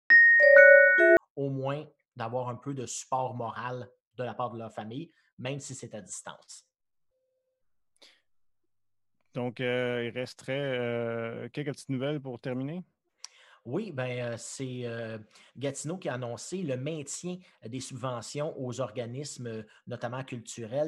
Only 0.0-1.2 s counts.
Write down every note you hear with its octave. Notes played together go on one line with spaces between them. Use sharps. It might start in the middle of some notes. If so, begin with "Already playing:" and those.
A#6
C#5 D5
F#6 C#7
F4 G#4 E5